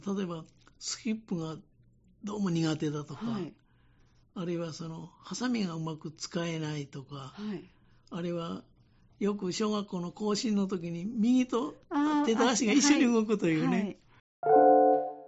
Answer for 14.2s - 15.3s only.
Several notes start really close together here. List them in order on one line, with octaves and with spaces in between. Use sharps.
F5 A4 F#5 C5 D4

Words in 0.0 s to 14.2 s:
と、例えば、スキップがどうも苦手だとか、はい、あるいはその、ハサミがうまく使えないとか、はい、あるいは、よく小学校の更新の時に右と手と足が一緒に動くというね、